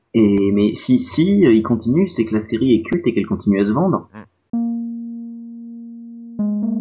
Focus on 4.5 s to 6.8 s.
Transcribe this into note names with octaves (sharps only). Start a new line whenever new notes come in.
A#3
G#3
A#3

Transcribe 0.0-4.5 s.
Et mais si si euh, il continue, c'est que la série est culte et qu'elle continue à se vendre.